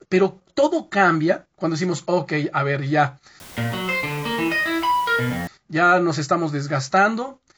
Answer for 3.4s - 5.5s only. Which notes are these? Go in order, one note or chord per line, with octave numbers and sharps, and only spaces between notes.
A#2
F#3
C5
D3
A#3
E3
D#5
E4
B5
A#4
B2
F2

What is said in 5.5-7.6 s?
ya nos estamos desgastando,